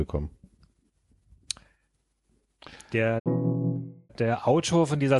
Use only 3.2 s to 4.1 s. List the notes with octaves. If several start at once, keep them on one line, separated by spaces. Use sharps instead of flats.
B2 E3 F3 C#4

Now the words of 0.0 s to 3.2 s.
bekommen. Der,